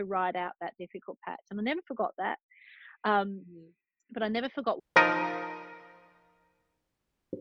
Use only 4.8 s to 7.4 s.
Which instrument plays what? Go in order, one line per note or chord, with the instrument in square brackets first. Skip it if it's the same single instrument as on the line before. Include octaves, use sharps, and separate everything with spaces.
[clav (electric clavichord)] F3 D#4 A#4 D#5